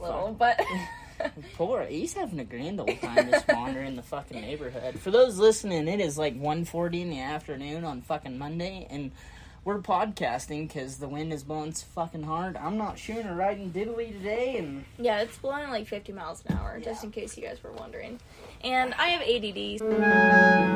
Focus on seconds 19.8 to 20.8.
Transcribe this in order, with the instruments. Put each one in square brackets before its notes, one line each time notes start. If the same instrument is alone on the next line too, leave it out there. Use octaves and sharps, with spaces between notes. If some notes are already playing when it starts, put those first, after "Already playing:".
Already playing: [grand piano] A3
G#3
[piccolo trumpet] G#5
[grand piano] F#3
[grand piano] F#3 [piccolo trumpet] G#5
[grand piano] E3